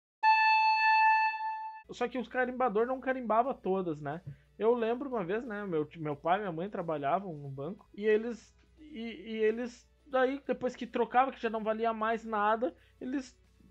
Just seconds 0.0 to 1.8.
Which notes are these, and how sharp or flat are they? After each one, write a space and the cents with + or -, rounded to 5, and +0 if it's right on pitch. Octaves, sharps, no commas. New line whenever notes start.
A5 -5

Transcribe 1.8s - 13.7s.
Só que os carimbador não carimbava todas, né? Eu lembro uma vez, né? Meu, meu pai e minha mãe trabalhavam no banco e eles. E, e eles. Daí, depois que trocava, que já não valia mais nada, eles